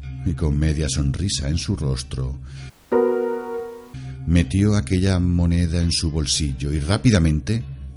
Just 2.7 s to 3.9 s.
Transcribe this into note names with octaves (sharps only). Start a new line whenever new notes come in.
B3 F#4 A#4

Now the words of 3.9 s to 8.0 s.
metió aquella moneda en su bolsillo y rápidamente